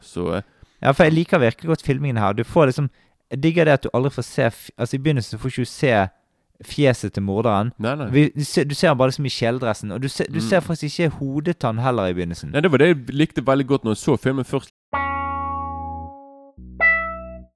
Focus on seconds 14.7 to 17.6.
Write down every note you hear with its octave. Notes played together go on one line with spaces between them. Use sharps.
E2 C#4
B1
E5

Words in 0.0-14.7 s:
Så uh, Ja, for jeg liker virkelig godt filmingen her. Du får liksom Jeg digger det at du aldri får se Altså, i begynnelsen får du ikke se fjeset til morderen. Nei, nei. Vi, du, ser, du ser han bare liksom i kjeledressen, og du ser, du Mm. ser faktisk ikke hodetann heller i begynnelsen. Nei, Det var det jeg likte veldig godt når jeg så filmen først.